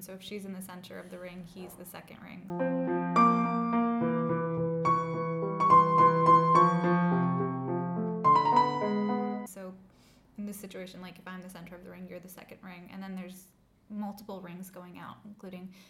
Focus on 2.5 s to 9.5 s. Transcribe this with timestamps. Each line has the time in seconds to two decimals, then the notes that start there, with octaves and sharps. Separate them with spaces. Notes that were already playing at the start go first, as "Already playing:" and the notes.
Already playing: F3
2.59 C4
2.87 F3
3.16 A#3 D6
3.45 A#3
3.73 A#3
4.01 E3
4.29 E3
4.57 E3
4.85 E3 C#6
5.14 E3
5.42 G3
5.60 C#6
5.70 E3 C6
5.98 E3 C6
6.26 E3 C6
6.54 F3 C#6
6.84 F3
7.11 C3
7.40 C3
7.68 F3
7.96 A3
8.24 D3 C6
8.35 B5
8.45 A#5
8.52 B3 B5
8.81 G#3
9.09 B3